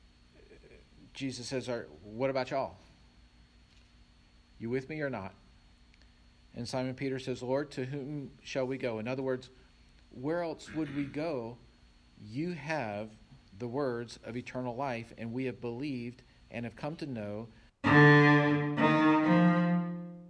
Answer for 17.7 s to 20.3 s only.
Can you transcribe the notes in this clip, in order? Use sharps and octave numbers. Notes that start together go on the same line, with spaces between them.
D3
D#3
F3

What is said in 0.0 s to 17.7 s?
Jesus says, What about y'all? You with me or not? And Simon Peter says, Lord, to whom shall we go? In other words, where else would we go? You have the words of eternal life, and we have believed and have come to know